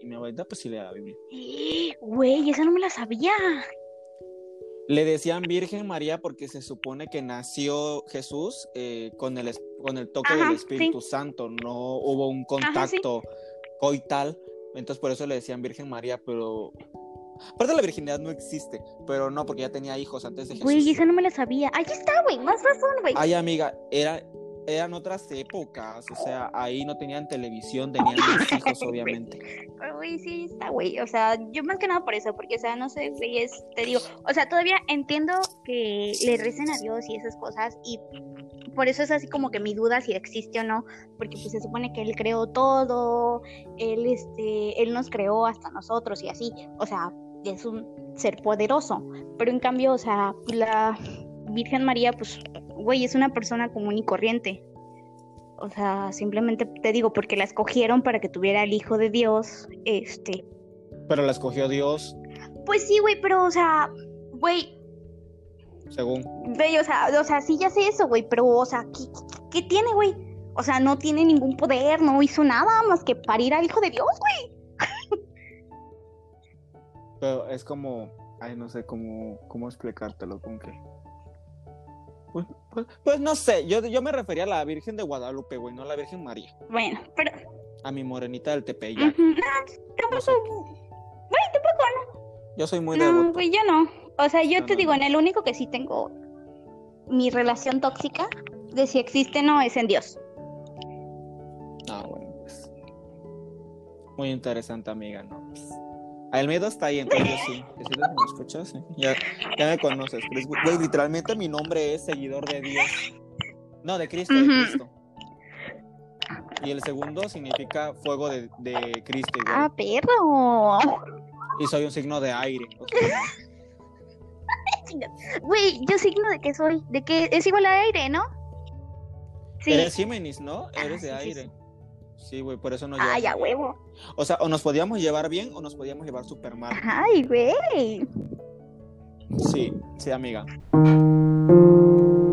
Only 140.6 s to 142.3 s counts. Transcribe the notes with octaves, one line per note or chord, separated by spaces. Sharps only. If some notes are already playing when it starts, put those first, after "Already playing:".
D#3
F3